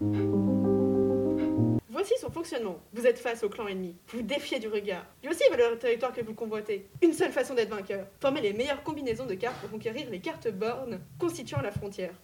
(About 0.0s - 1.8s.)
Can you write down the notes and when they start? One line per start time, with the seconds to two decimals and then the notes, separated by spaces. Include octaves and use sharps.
0.01 G#2
0.16 G4
0.33 G3
0.47 C4
0.64 G4
0.79 C4
0.95 G4
1.10 C4
1.25 D#4
1.42 D#4
1.57 A#2